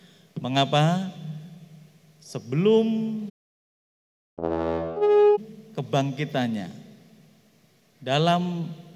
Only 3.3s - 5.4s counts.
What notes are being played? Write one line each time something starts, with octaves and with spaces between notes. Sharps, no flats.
E2
G#4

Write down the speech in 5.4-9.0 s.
kebangkitannya, dalam